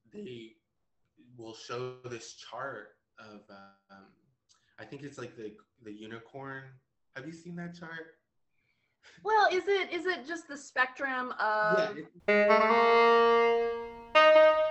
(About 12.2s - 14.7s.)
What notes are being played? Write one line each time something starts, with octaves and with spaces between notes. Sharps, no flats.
G#3
A3
A3
A#3
D#4
D#4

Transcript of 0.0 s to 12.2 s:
they will show this chart of um, I think it's like the the unicorn. Have you seen that chart? Well, is it is it just the spectrum of yeah,